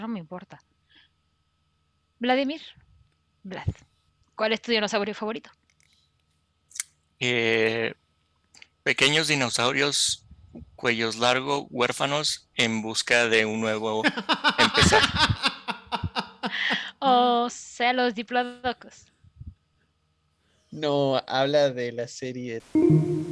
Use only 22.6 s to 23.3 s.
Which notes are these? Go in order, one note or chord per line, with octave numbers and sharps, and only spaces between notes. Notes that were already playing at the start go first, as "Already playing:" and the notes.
D#4
F4
D#3